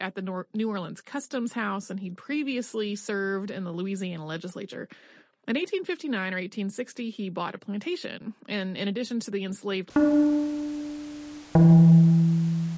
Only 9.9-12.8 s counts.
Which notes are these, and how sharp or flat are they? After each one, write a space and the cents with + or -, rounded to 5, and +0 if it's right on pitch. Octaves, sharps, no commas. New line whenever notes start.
D4 +15
E3 +10